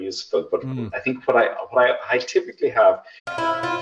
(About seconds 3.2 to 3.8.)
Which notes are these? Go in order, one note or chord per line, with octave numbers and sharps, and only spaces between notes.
F4
E4
F4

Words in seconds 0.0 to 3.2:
useful but mm. I think what I what I, I typically have